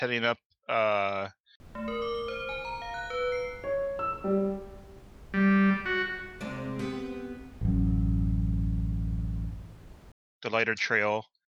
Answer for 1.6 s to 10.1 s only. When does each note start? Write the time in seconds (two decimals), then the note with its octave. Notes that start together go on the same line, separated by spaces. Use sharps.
1.75 A3
1.88 A#4
2.02 D6
2.15 G7
2.28 C5
2.49 G#5
2.65 A#5
2.82 F5
2.94 F#6
3.10 B4
3.32 C7
3.64 C#5
3.99 E6
4.24 G3
5.34 G3
5.86 F#4
6.41 C3 G#3 C4 D5
6.79 B3 G4
7.61 A1 F#2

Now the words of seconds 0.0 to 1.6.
heading up uh,